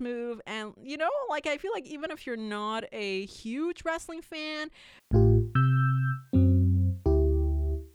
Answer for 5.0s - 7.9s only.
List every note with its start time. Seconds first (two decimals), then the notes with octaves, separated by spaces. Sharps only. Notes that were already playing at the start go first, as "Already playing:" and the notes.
5.11 A1 A2 F4 G4
5.55 C3 E6 G6
6.33 F#2 F#3 C4
7.06 D2 E4 G4